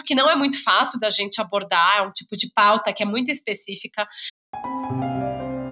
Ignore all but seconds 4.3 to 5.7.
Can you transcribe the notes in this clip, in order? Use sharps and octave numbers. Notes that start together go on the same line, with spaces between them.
G#5
C4 B5
G#5
C3
G5
F5
C2
D5
C4 C5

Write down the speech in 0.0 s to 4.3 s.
que não é muito fácil da gente abordar, é um tipo de pauta que é muito específica,